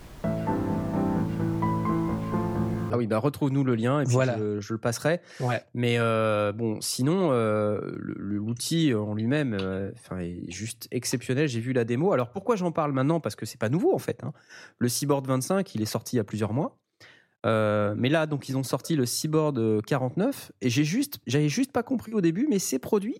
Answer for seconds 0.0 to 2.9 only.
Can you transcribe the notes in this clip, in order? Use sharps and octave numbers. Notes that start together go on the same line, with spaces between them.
A1 E5
G2 E3 G3 C4 A5
A1
G2 E3 G3 C4
A1
A2 E3
A1 B5
A2 E3 C6
A1
A2 F3
A1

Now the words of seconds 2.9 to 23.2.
Ah oui, bah retrouve-nous le lien et puis Voilà. je, je le passerai. ouais. Mais euh, bon, sinon, euh, l'outil en lui-même, enfin, est juste exceptionnel. J'ai vu la démo. Alors pourquoi j'en parle maintenant? Parce que c'est pas nouveau en fait. Hein. Le Seaboard 25, il est sorti il y a plusieurs mois. Euh, mais là, donc, ils ont sorti le euh, 49 et j'ai juste, j'avais juste pas compris au début, mais ces produits,